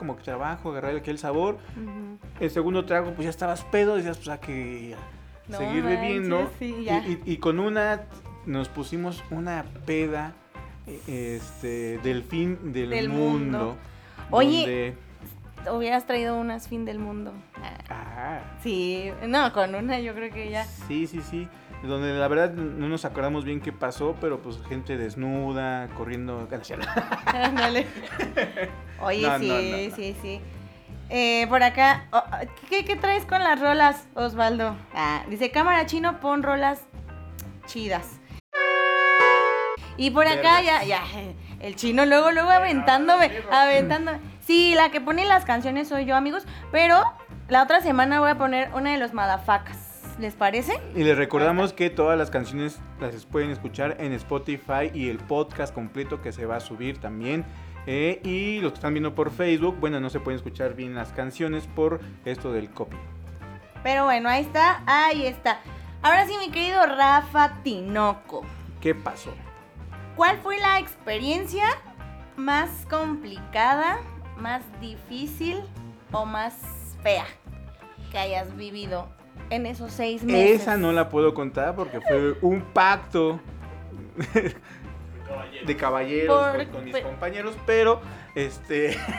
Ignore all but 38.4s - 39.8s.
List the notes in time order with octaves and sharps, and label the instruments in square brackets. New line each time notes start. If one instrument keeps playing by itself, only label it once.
[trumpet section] F#4 C5 C#5
[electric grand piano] A4 B4 B5